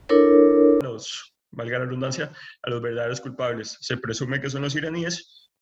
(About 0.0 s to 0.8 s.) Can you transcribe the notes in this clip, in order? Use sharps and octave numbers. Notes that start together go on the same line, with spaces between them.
D4 E4 A4 A#4 C#5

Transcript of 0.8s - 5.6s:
los, valga la redundancia, a los verdaderos culpables. Se presume que son los iraníes